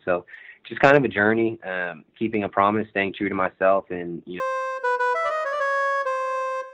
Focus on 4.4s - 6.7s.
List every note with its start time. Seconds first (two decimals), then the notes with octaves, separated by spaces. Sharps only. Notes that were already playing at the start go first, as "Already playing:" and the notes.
Already playing: C5
4.83 B4
4.99 B4
5.15 E5
5.25 D5
5.30 D#5
5.45 C#5
5.52 D5
5.60 C#5
6.05 C5